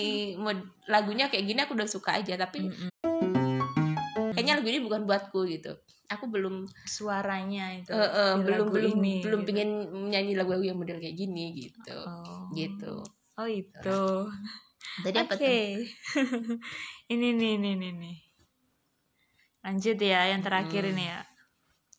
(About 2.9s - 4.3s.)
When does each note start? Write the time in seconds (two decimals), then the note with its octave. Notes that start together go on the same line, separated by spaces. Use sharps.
3.04 E4
3.21 F#3
3.35 C3
3.60 C#6
3.76 D#3
3.97 G#5
4.16 A3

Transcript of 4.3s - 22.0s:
kayaknya lagu ini bukan buatku gitu aku belum Suaranya itu. eh, di belum belum ini, belum gitu. pengen nyanyi lagu-lagu yang model kayak gini gitu Oh. gitu Oh itu. tadi Oke. apa tuh ini nih nih nih nih. Lanjut ya yang terakhir Hmm. ini ya.